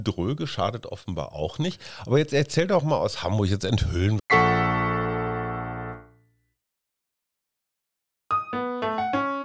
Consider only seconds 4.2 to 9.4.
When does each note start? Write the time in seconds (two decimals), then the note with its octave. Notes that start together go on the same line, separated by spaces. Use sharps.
4.30 A#1 A4 F#5 C#6 B6 C7
8.31 D#6
8.53 B3
8.82 A3
8.98 F#5
9.13 C#4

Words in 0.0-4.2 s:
dröge schadet offenbar auch nicht. Aber jetzt erzähl doch mal aus Hamburg, jetzt enthüllen